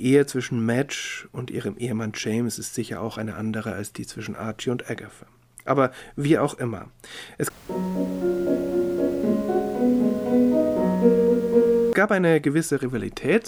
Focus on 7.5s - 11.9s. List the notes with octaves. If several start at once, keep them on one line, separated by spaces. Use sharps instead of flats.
F#3
C#4
F4
C#4
F4
C#4
G#3
F#4
B3
G#3
B3
D#4
F#3
A#3
A#3
A#3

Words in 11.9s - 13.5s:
gab eine gewisse Rivalität